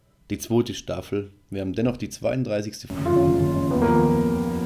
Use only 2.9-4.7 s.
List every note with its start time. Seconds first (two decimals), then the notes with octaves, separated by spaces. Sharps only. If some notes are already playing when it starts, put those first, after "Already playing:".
Already playing: F1 F#2
2.98 F#1
3.05 F4
3.12 F#1 C#4
3.27 F#1
3.41 F#1
3.56 F#2
3.70 D#2 B3
3.82 F3 A#3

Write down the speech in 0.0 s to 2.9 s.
die zweite Staffel. Wir haben dennoch die 32.